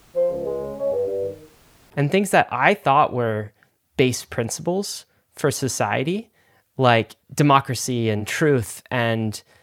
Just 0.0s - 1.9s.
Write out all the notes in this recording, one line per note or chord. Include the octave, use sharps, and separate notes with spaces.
F3 C5
C#2
G#3
C#3
G#3 C#5
G2
G2
D#3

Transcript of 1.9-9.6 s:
and things that I thought were base principles for society, like democracy and truth and